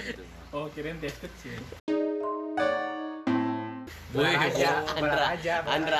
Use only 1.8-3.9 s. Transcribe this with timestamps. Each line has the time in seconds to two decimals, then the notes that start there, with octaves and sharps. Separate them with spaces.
1.88 D#4 G#4 D5
2.21 E5 C6
2.57 C#5 D5 F#5 F#6 G#6
3.27 A2 C4